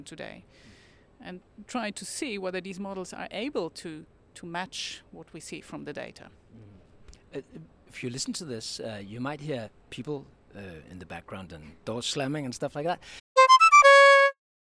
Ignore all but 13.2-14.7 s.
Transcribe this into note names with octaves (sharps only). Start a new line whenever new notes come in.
C5
C6
E6
D6
C#5